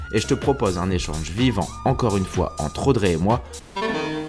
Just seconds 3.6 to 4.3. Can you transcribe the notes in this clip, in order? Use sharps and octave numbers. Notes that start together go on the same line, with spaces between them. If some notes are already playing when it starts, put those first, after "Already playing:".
G3
A3
F2
D#3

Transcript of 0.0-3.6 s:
et je te propose un échange vivant encore une fois entre Audrey et moi